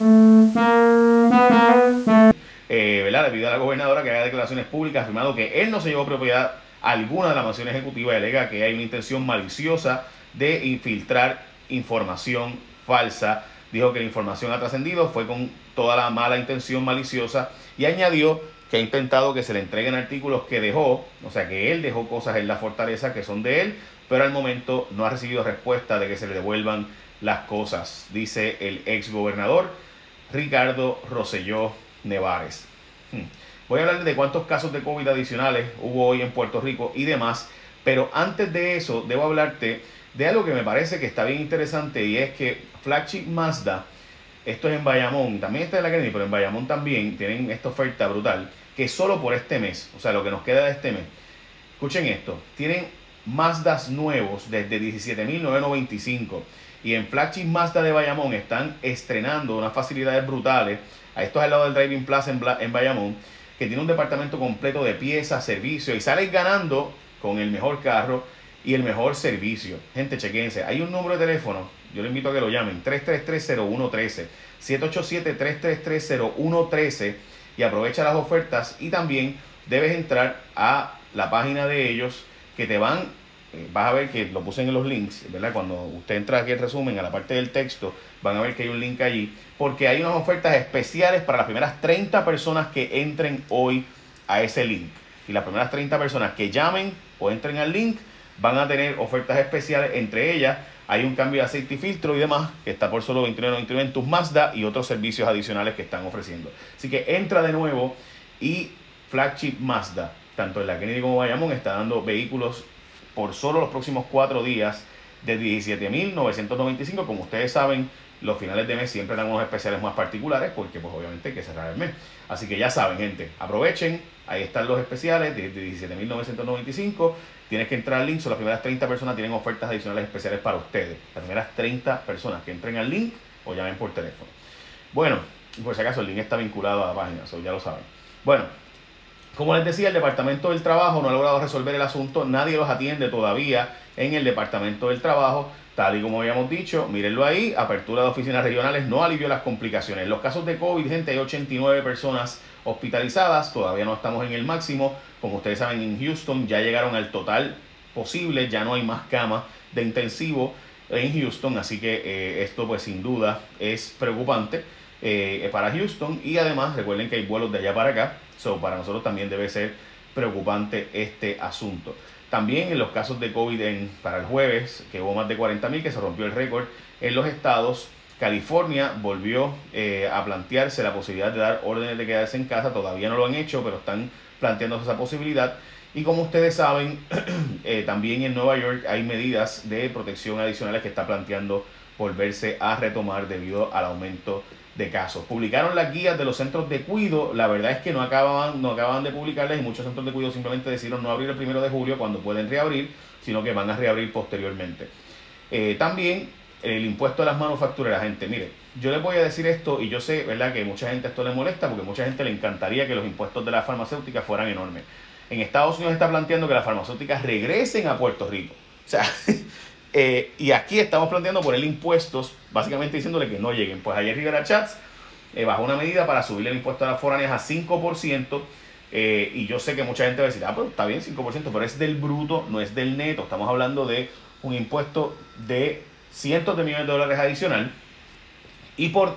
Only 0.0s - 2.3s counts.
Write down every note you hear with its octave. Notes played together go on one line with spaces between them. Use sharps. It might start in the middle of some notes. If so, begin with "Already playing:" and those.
Already playing: A3
A#3
B3
A#3
B3
A3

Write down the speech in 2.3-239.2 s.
¿verdad? Le pidió a la gobernadora que haga declaraciones públicas afirmando que él no se llevó propiedad alguna de la mansión ejecutiva y alega que hay una intención maliciosa de infiltrar información falsa. Dijo que la información ha trascendido, fue con toda la mala intención maliciosa y añadió que ha intentado que se le entreguen artículos que dejó, o sea que él dejó cosas en la fortaleza que son de él, pero al momento no ha recibido respuesta de que se le devuelvan las cosas, dice el ex gobernador Ricardo Rosselló Nevares. Hmm. Voy a hablar de cuántos casos de COVID adicionales hubo hoy en Puerto Rico y demás, pero antes de eso debo hablarte de algo que me parece que está bien interesante y es que Flagship Mazda, esto es en Bayamón, también está en la Kennedy, pero en Bayamón también tienen esta oferta brutal, que solo por este mes, o sea, lo que nos queda de este mes, escuchen esto, tienen Mazdas nuevos desde 17.995 y en Flagship Mazda de Bayamón están estrenando unas facilidades brutales, a esto es al lado del Driving Plaza en, en Bayamón, que tiene un departamento completo de piezas, servicios y sales ganando con el mejor carro y el mejor servicio. Gente, chequense. Hay un número de teléfono. Yo le invito a que lo llamen. 333-0113. 787-333-0113. Y aprovecha las ofertas. Y también debes entrar a la página de ellos que te van. Eh, vas a ver que lo puse en los links, ¿verdad? Cuando usted entra aquí el resumen, a la parte del texto, van a ver que hay un link allí. Porque hay unas ofertas especiales para las primeras 30 personas que entren hoy a ese link. Y las primeras 30 personas que llamen o entren al link van a tener ofertas especiales, entre ellas hay un cambio de aceite y filtro y demás, que está por solo $29.99 en tus Mazda y otros servicios adicionales que están ofreciendo. Así que entra de nuevo y Flagship Mazda, tanto en la Kennedy como Bayamón, está dando vehículos por solo los próximos cuatro días de 17.995. Como ustedes saben, los finales de mes siempre dan unos especiales más particulares porque pues obviamente hay que cerrar el mes. Así que ya saben, gente, aprovechen, ahí están los especiales de 17.995. Tienes que entrar al link, son las primeras 30 personas tienen ofertas adicionales especiales para ustedes. Las primeras 30 personas que entren al link o llamen por teléfono. Bueno, por si acaso el link está vinculado a la página, eso ya lo saben. Bueno, como les decía, el Departamento del Trabajo no ha logrado resolver el asunto, nadie los atiende todavía en el Departamento del Trabajo. Tal y como habíamos dicho, mírenlo ahí, apertura de oficinas regionales no alivió las complicaciones. Los casos de COVID, gente, hay 89 personas hospitalizadas, todavía no estamos en el máximo. Como ustedes saben, en Houston ya llegaron al total posible, ya no hay más camas de intensivo en Houston, así que eh, esto pues sin duda es preocupante eh, para Houston y además recuerden que hay vuelos de allá para acá, so para nosotros también debe ser preocupante este asunto. También en los casos de COVID para el jueves, que hubo más de 40.000, que se rompió el récord en los estados, California volvió eh, a plantearse la posibilidad de dar órdenes de quedarse en casa, todavía no lo han hecho, pero están planteándose esa posibilidad. Y como ustedes saben, eh, también en Nueva York hay medidas de protección adicionales que está planteando volverse a retomar debido al aumento casos. Publicaron las guías de los centros de cuido, la verdad es que no acababan, no acababan de publicarlas y muchos centros de cuido simplemente decidieron no abrir el primero de julio cuando pueden reabrir, sino que van a reabrir posteriormente. Eh, también el impuesto a las manufactureras, gente, mire, yo les voy a decir esto y yo sé, ¿verdad?, que mucha gente esto le molesta porque mucha gente le encantaría que los impuestos de las farmacéuticas fueran enormes. En Estados Unidos está planteando que las farmacéuticas regresen a Puerto Rico. O sea, eh, y aquí estamos planteando poner impuestos, básicamente diciéndole que no lleguen. Pues ayer Rivera Chats eh, bajó una medida para subir el impuesto a las foráneas a 5%. Eh, y yo sé que mucha gente va a decir, ah, pero está bien 5%, pero es del bruto, no es del neto. Estamos hablando de un impuesto de cientos de millones de dólares adicional. Y por